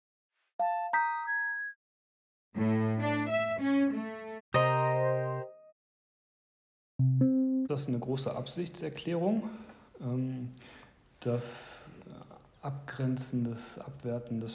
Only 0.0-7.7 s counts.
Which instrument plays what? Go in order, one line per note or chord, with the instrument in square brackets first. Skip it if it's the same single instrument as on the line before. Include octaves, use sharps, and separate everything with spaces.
[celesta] F5 [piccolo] A5
[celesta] A#5 G6 B6 [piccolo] D#6
[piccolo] G#6
[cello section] A2
D4
E5
C#4
A3
[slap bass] C3 [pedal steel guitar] G4 A#4 A#5 [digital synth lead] C5 [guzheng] D#5
[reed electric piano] C3
C4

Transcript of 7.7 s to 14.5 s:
das eine große Absichtserklärung, ähm, das abgrenzendes, abwertendes